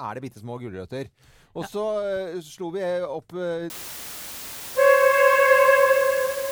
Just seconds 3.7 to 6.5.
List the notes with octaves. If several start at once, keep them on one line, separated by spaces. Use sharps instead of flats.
C5 C#5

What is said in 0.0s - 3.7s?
er det bitte små gulrøtter? Og så eh, slo vi opp eh,